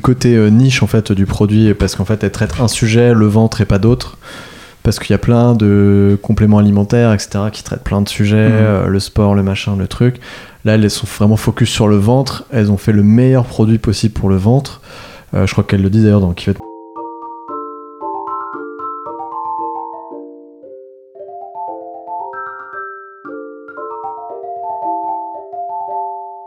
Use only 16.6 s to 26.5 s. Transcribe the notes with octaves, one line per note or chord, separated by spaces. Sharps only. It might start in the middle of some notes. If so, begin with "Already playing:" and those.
Already playing: E4 A4 C5 G5 A#5
E4 A#4 D5 A#5 D6
A#5 D6
D4 F4 A4 D5 C6 E6
E4 G4 D5 A5 C6
G5 A#5
C6 E6
D6 F6
D4 F4 A4 D6 F6
C6 E6
E4 A#4 D5 A#5 D6
G5 A#5
A5 C6
A5 C6
E4 A#4 D5 A5 C6
G5 A#5
E5
D4 F4 A#4 D5
G4 C5
G4 D5 E5
F5
E5 G5
F5 A5
E4 A4 C5 E5 G5
F5
E5 G5
F5 A5
G4 C5 G5 A#5
E6 G6
D6 F6
D6 F6
G4 D5 E6 G6
D4 F4 A4 C5 D6 F6
F6
F4 A4 D5 C6 E6
A#5 D6
G5 A#5
F5
G4 A#4 D5 E5
F5
F5
A5
E5 G5
E4 G4 D5 F5 A5
A5
E5 G5
G4 D5 E5
F5
A5
G5
G4 D5 F5 A5